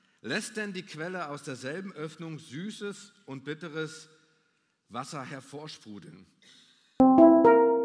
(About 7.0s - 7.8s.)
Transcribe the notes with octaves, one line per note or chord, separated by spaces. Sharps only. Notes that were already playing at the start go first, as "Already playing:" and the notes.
Already playing: C4
E4
A#4